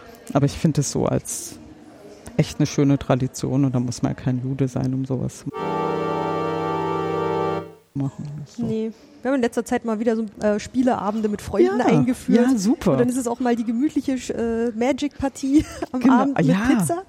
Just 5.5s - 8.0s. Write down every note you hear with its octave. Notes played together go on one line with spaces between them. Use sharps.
E2 G2 G4 A4 A#4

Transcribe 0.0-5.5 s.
Aber ich finde es so als echt eine schöne Tradition und da muss man ja kein Jude sein, um sowas zu